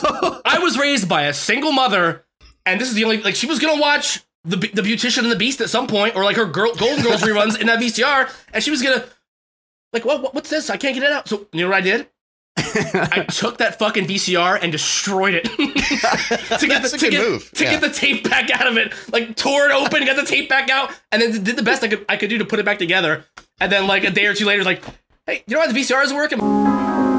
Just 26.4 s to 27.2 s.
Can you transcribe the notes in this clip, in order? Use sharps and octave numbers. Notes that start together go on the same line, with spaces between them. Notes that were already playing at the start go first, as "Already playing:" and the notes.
Already playing: C#3 G#3 C#4 F#4
C4 E4 G#4
D#4 F#4
C4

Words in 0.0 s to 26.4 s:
I was raised by a single mother, and this is the only like she was gonna watch the the Beautician and the Beast at some point, or like her girl, Golden Girls reruns in that VCR, and she was gonna like, what, what what's this? I can't get it out. So you know what I did? I took that fucking VCR and destroyed it to get That's the to get, move. to Yeah. get the tape back out of it. Like tore it open, got the tape back out, and then did the best I could I could do to put it back together. And then like a day or two later, like, hey, you know why the VCR isn't working?